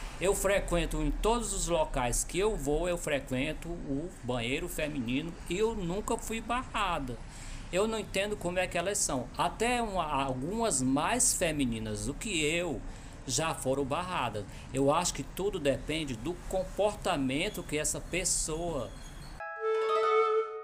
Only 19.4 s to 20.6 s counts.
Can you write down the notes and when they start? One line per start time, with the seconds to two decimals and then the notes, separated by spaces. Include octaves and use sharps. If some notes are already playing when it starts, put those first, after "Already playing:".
Already playing: E5 G#5
19.59 A4
19.74 B4
19.81 C#5
19.89 D#5
19.95 E5
20.03 D#5 F#5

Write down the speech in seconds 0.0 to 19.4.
Eu frequento em todos os locais que eu vou, eu frequento o banheiro feminino e eu nunca fui barrada. Eu não entendo como é que elas são. Até uma, algumas mais femininas do que eu já foram barradas. Eu acho que tudo depende do comportamento que essa pessoa